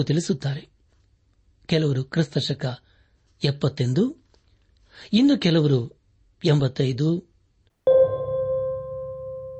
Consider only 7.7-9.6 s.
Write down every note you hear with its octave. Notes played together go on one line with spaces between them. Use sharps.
C5